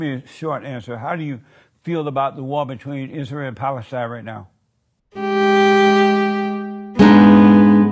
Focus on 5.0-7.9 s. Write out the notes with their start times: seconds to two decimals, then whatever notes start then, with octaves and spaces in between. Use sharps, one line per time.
5.17 G#3 G4
6.99 G#2 G#3 B3 D4 D#4